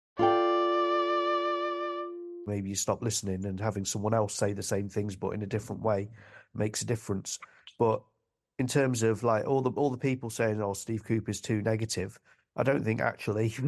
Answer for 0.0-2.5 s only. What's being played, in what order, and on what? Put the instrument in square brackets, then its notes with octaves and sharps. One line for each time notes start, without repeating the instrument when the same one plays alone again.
[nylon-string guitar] F4 A4 G5 [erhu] D5